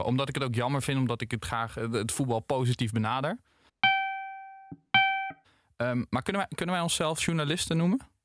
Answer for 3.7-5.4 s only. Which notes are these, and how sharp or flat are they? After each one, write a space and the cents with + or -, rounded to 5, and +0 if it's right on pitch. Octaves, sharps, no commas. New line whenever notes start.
G5 -20
G5 -20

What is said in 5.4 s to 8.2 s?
Ehm, maar kunnen wij, kunnen wij onszelf journalisten noemen?